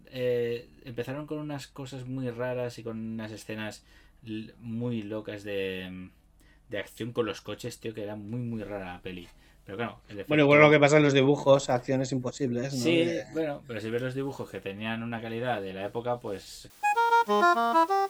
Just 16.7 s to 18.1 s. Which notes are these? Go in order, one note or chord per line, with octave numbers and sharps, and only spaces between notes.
G#5
A#4
A#4
G#3
F4
A#3
E4
G4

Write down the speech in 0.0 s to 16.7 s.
eh, empezaron con unas cosas muy raras y con unas escenas muy locas de, de acción con los coches, tío, que era muy, muy rara la peli. Pero claro, el Bueno, igual lo que pasa en los dibujos, acciones imposibles, ¿no? Sí, bueno, pero si ves los dibujos que tenían una calidad de la época, pues